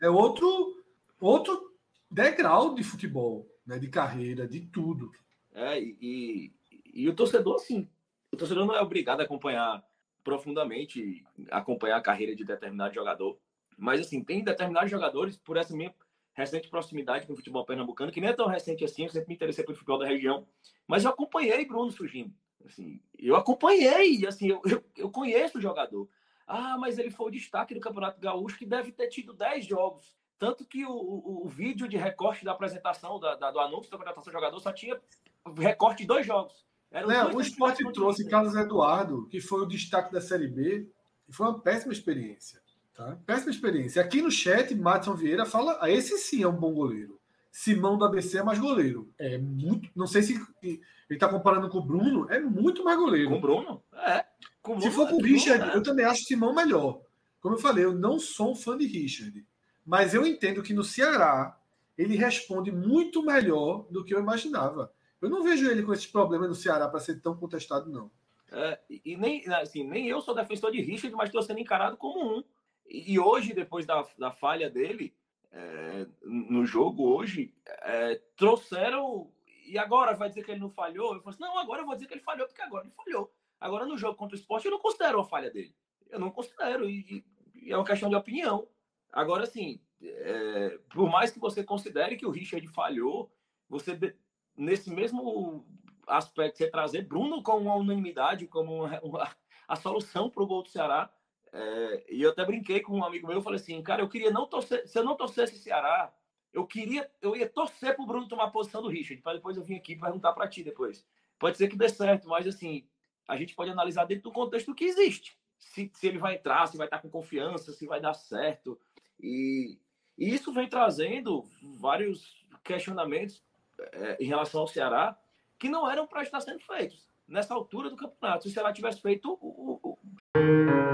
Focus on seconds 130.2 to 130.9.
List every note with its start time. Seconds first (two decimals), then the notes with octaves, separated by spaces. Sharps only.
130.35 D#3
130.67 C#3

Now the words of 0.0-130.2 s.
É outro, outro degrau de futebol, né? De carreira, de tudo. É, e, e, o torcedor, assim, o torcedor não é obrigado a acompanhar profundamente, acompanhar a carreira de determinado jogador. Mas, assim, tem determinados jogadores, por essa minha recente proximidade com o futebol pernambucano, que nem é tão recente assim, eu sempre me interessei pelo futebol da região, mas eu acompanhei Bruno surgindo. Assim, eu acompanhei, assim, eu, eu, eu conheço o jogador. Ah, mas ele foi o destaque do Campeonato Gaúcho, que deve ter tido 10 jogos. Tanto que o, o, o vídeo de recorte da apresentação, da, da, do anúncio da contratação do jogador, só tinha recorte de dois jogos. O esporte trouxe Carlos Eduardo, que foi o destaque da Série B, e foi uma péssima experiência. Tá? Péssima experiência. Aqui no chat, Matson Vieira fala: ah, esse sim é um bom goleiro. Simão do ABC é mais goleiro. É muito. Não sei se ele está comparando com o Bruno, é muito mais goleiro. Com o Bruno? É. Com Bruno, se for com o Richard, é. eu também acho Simão melhor. Como eu falei, eu não sou um fã de Richard. Mas eu entendo que no Ceará ele responde muito melhor do que eu imaginava. Eu não vejo ele com esses problemas no Ceará para ser tão contestado, não. É, e nem, assim, nem eu sou defensor de Richard, mas estou sendo encarado como um. E hoje, depois da, da falha dele é, no jogo, hoje, é, trouxeram. E agora vai dizer que ele não falhou? Eu falo assim, não, agora eu vou dizer que ele falhou, porque agora ele falhou. Agora, no jogo contra o esporte, eu não considero a falha dele. Eu não considero. E, e é uma questão de opinião. Agora, sim, é, por mais que você considere que o Richard falhou, você, nesse mesmo aspecto, você trazer Bruno como uma unanimidade, como uma, uma, a solução para o gol do Ceará. É, e eu até brinquei com um amigo meu, eu falei assim, cara, eu queria não torcer, se eu não torcesse Ceará, eu queria, eu ia torcer para o Bruno tomar a posição do Richard, para depois eu vir aqui perguntar para ti depois. Pode ser que dê certo, mas assim, a gente pode analisar dentro do contexto que existe. Se, se ele vai entrar, se vai estar com confiança, se vai dar certo. E, e isso vem trazendo vários questionamentos é, em relação ao Ceará que não eram para estar sendo feitos nessa altura do campeonato. Se o Ceará tivesse feito o, o,